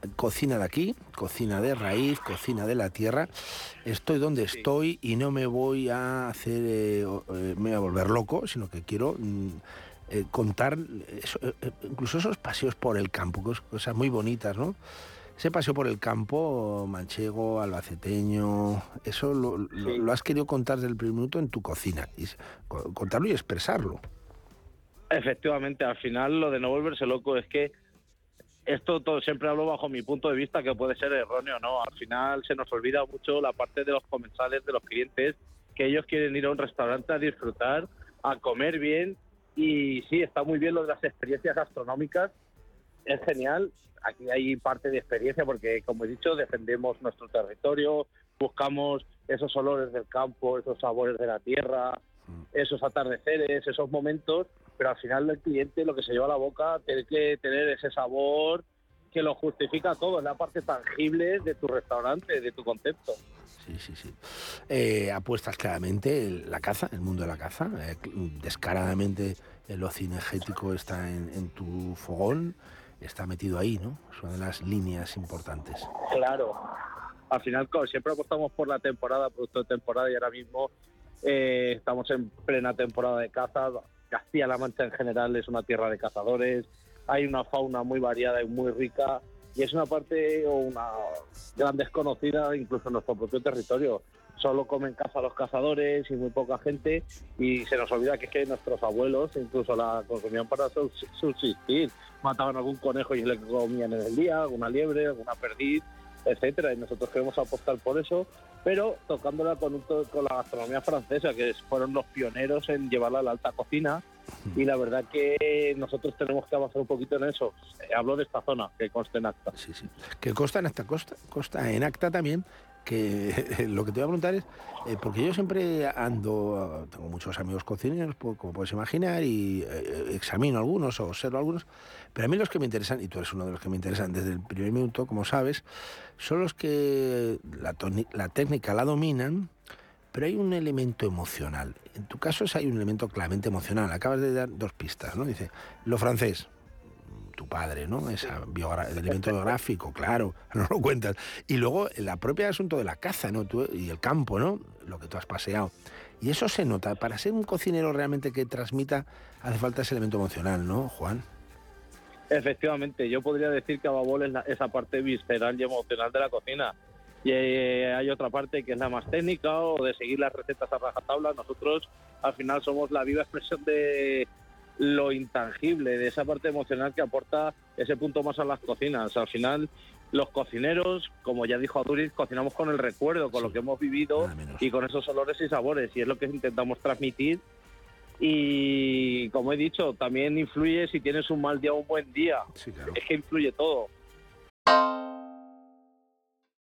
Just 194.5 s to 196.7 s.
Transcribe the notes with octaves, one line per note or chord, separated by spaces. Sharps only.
C4 A4 C5 D#5 F5